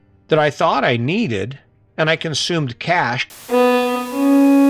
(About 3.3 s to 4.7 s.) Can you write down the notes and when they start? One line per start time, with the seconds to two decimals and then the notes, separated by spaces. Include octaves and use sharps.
3.50 B3
4.14 C#4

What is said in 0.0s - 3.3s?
that I thought I needed and I consumed cash.